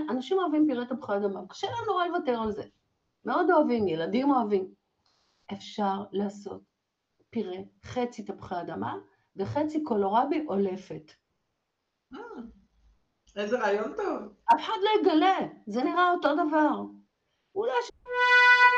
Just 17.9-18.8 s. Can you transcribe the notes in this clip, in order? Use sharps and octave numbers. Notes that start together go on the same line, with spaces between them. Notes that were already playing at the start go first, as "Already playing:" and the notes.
B4